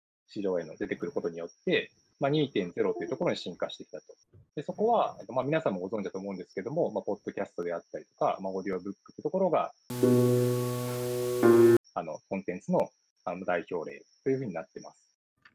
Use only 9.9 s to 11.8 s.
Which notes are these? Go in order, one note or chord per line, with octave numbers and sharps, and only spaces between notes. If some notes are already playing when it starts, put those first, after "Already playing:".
Already playing: B2
B2
A#2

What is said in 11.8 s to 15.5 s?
あの、コンテンツのあの代表例というふうになってます。